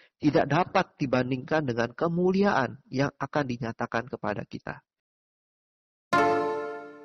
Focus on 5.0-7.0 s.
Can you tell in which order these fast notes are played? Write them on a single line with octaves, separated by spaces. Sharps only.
F4 D4 A4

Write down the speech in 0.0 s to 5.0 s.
tidak dapat dibandingkan dengan kemuliaan yang akan dinyatakan kepada kita.